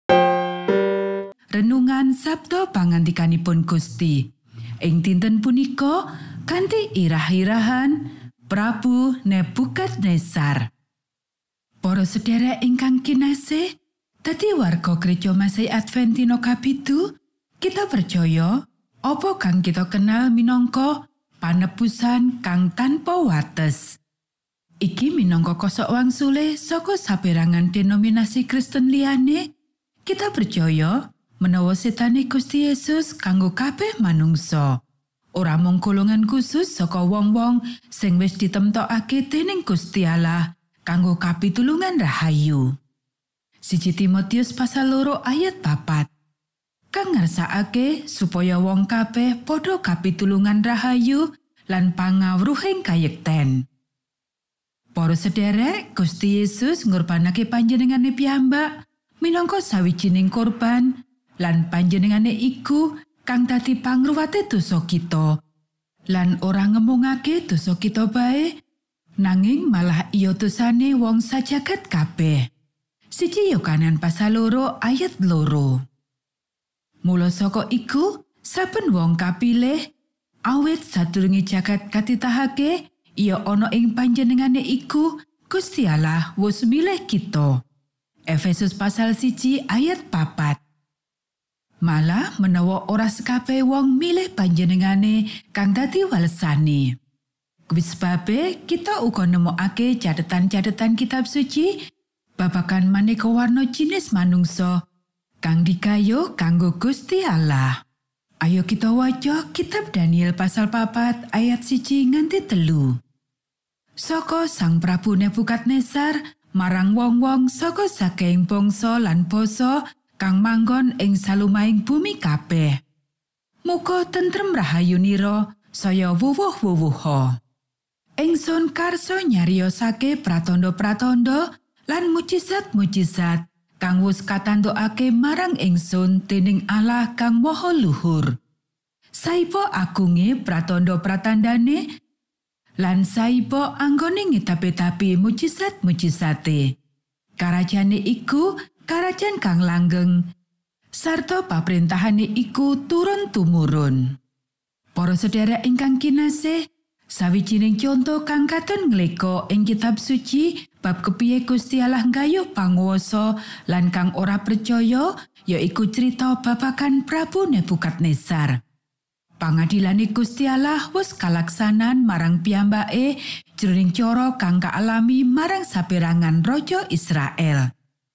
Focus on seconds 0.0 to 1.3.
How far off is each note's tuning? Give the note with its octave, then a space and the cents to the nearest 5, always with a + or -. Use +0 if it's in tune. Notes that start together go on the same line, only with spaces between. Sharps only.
F3 +30 C5 +35 G5 +0
G3 +0 A#4 +40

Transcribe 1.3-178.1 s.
renungan Sabda pangantikanipun Gusti. Ing dinten punika kanthi irah-irahan Prabu Nebukadnezar. Para sedherek ingkang kinasih, dadi warga Gereja Masih Adventino Kapitu, kita percaya apa kang kita kenal minangka panebusan kang tanpa wates. Iki minangka kosok wangsule saka saperangan denominasi Kristen liyane, kita percaya menawa setane Gusti Yesus kanggo kabeh manungsa. Ora mung golongan khusus saka wong-wong sing wis ditemtokake dening Gusti Allah kanggo kapitulungan rahayu. Siji Timotius pasal loro ayat papat. Kang ngersakake supaya wong kabeh padha kapitulungan rahayu lan pangawruhing kayekten. Para sederek, Gusti Yesus ngorbanake panjenengane piyambak minangka sawijining korban lan panjenengane iku kang dadi pangruwate dosa kita. Lan ora ngemungake dosa kita bae, nanging malah iya dosane wong sajagat kabeh. Siji Yohanan pasal loro ayat loro. Mula saka iku, saben wong kapilih awit sadurunge jagat katitahake, ia ana ing panjenengane iku Gusti Allah wis milih kita. Efesus pasal siji ayat papat. Malah menawa ora sekabeh wong milih panjenengane kang dadi walesane. Kuwi sebabe kita uga nemokake catetan-catetan kitab suci babagan maneka warna jinis manungsa kang digayuh kanggo Gusti Allah. Ayo kita waca kitab Daniel pasal papat ayat siji nganti telu. Saka Sang Prabu Nebukadnezar marang wong-wong saka saking bangsa lan basa kang manggon ing salumahing bumi kabeh. Muga tentrem rahayunira saya wuwuh-wuwuha. Ingsun karso nyariosake pratandha-pratandha lan mujizat-mujizat kang wis katandokake marang ingsun dening Allah kang Maha Luhur. Saipo agunge pratandha-pratandane lan saipo anggone ngetape-tape mujizat-mujizate. Karajane iku karajan kang langgeng sarta paprentahane iku turun tumurun. Para sedherek ingkang kinasih, Sawijining conto kang katon ngleko ing kitab suci bab kepiye Gusti Allah gayuh panguwasa lan kang ora percaya yaiku cerita babakan Prabu Nebukadnezar. Pangadilane Gusti Allah wis kalaksanan marang piyambake jroning cara kang kaalami marang saperangan raja Israel.